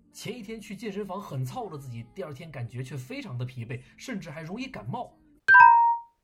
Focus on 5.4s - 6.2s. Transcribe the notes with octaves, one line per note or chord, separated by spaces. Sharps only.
G6
B5
A#5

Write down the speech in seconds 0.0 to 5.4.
前一天去健身房很操着自己，第二天感觉却非常的疲惫，甚至还容易感冒。